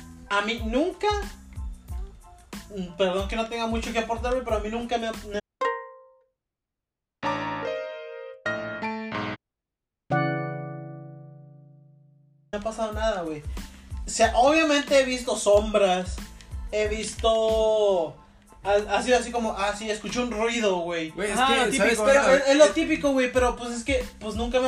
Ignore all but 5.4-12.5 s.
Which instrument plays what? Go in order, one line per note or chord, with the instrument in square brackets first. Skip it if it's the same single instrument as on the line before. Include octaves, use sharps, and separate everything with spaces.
[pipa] A#4 C5
[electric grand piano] A1 D4 C#5 A5 A#5 D6
A#4 C5 D#5
A#1 A2 D#5 F6 A#6
A3 A5 D7
B1 G#2
[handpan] C#3 E3 D5 F#5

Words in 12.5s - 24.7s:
ha pasado nada, güey. O sea, obviamente he visto sombras. He visto... Ha, ha sido así como, ah, sí, escuché un ruido, güey. Güey, es Ajá, lo que, ¿sabes típico, qué? Pero A ver, es, es lo típico, güey, pero pues es que, pues nunca me